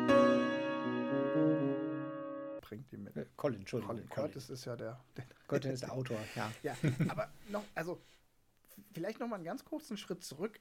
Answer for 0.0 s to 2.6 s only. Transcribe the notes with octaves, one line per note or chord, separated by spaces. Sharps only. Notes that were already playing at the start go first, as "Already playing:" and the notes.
Already playing: B2 D#4
C#4 C#5
B2
C#3
D#3
C#3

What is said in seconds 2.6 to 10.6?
bringt die mit. Äh, Colin, Entschuldigung. Colin Curtis ist ja der. der Curtis ist der Autor, ja. ja, aber noch, also vielleicht noch mal einen ganz kurzen Schritt zurück.